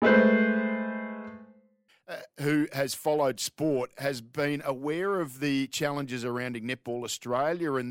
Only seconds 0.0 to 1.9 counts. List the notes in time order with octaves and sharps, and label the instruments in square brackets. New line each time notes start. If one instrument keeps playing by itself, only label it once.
[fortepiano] G#3 A3 B4 C5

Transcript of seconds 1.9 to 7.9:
uh, who has followed sport has been aware of the challenges around Netball Australia and